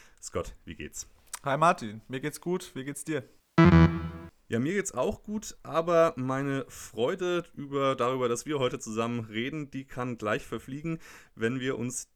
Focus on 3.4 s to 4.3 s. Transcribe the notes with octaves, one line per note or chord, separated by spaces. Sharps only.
E3
F2
E2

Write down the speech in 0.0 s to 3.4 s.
Scott, wie geht's? Hi Martin, mir geht's gut, wie geht's dir?